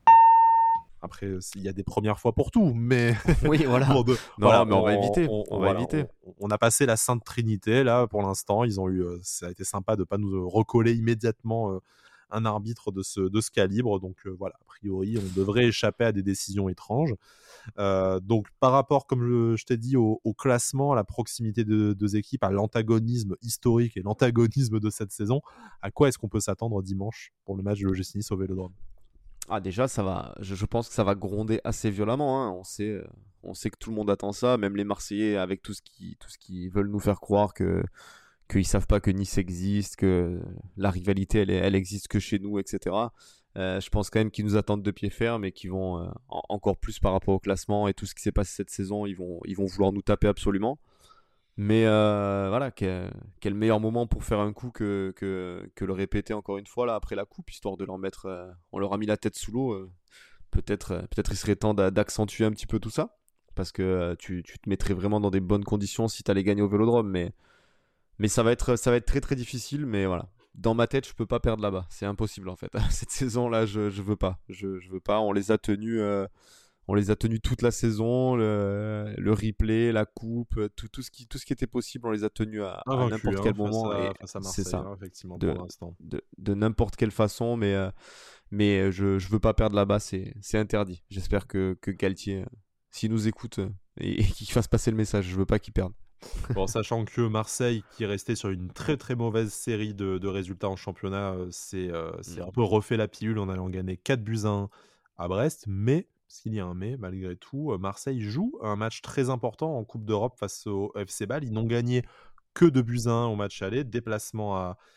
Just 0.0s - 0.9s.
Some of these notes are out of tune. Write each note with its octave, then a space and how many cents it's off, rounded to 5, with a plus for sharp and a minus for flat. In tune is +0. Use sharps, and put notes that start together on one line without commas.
A#5 -45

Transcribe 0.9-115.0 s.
Après, il y a des premières fois pour tout, mais oui, voilà. non, mais on, va éviter. On, va éviter. On, a passé la Sainte Trinité là pour l'instant. Ils ont eu, ça a été sympa de pas nous recoller immédiatement un arbitre de ce, de ce calibre. Donc euh, voilà, a priori, on devrait échapper à des décisions étranges. Euh, donc par rapport, comme je, t'ai dit, au, classement, à la proximité de deux équipes, à l'antagonisme historique et l'antagonisme de cette saison, à quoi est-ce qu'on peut s'attendre dimanche pour le match de l'OGC Nice au Vélodrome? Ah déjà ça va, je, pense que ça va gronder assez violemment. Hein. On sait, euh, on sait que tout le monde attend ça, même les Marseillais avec tout ce qui, tout ce qui veulent nous faire croire que qu'ils savent pas que Nice existe, que la rivalité elle, elle existe que chez nous, etc. Euh, je pense quand même qu'ils nous attendent de pied ferme et qu'ils vont euh, encore plus par rapport au classement et tout ce qui s'est passé cette saison, ils vont, vouloir nous taper absolument. Mais euh, voilà, quel, meilleur moment pour faire un coup que, le répéter encore une fois là après la coupe, histoire de leur mettre, on leur a mis la tête sous l'eau. Peut-être, peut-être il serait temps d'accentuer un petit peu tout ça, parce que tu, tu, te mettrais vraiment dans des bonnes conditions si tu allais gagner au Vélodrome, mais mais ça va être, ça va être très très difficile. Mais voilà, dans ma tête, je peux pas perdre là-bas. C'est impossible en fait. Cette saison-là, je, je veux pas. Je, je veux pas. On les a tenus. Euh, on les a tenus toute la saison, le, le replay, la coupe, tout, tout, ce qui, tout ce qui était possible, on les a tenus à, n'importe quel moment. C'est ça, hein, effectivement, de, De, de n'importe quelle façon, mais, euh, mais je, je veux pas perdre là-bas, c'est, c'est interdit. J'espère que, que Galtier, euh, s'il nous écoute, et, et qu'il fasse passer le message, je veux pas qu'il perde. Bon, sachant que Marseille, qui est resté sur une très très mauvaise série de, résultats en championnat, euh, c'est euh, mm. un peu refait la pilule en allant gagner 4 buts à 1 à Brest. Mais, s'il y a un mais, malgré tout, euh, Marseille joue un match très important en Coupe d'Europe face au FC Bâle. Ils n'ont gagné que 2 buts à 1 au match aller, déplacement à,